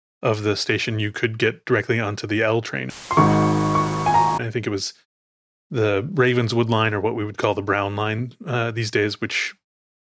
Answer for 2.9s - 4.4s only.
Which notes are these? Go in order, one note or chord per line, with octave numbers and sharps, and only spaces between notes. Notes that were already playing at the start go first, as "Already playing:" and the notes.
C6
G#1 G#2 D#3 C#6
C#6
G#5
A#5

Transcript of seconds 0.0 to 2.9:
of the station, you could get directly onto the L train.